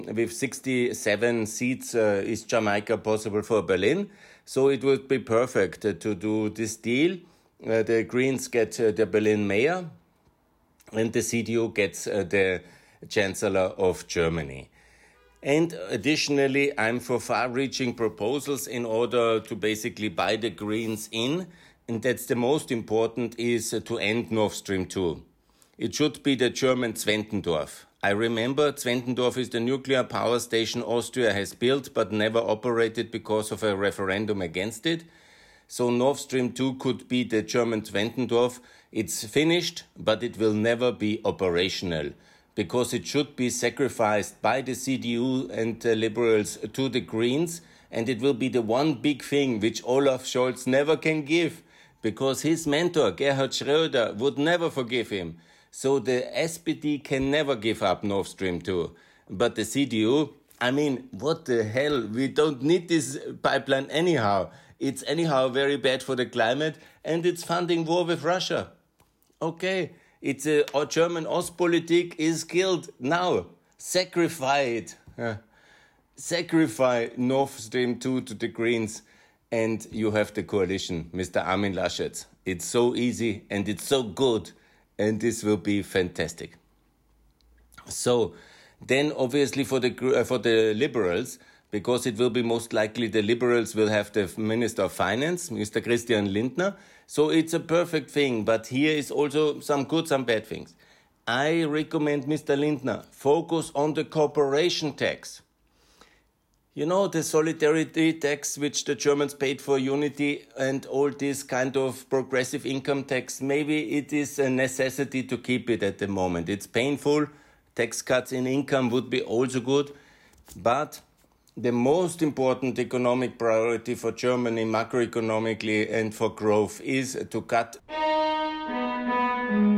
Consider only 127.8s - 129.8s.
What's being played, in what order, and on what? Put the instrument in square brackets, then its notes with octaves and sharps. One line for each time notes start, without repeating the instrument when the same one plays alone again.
[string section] D#4
B3
B3
G#3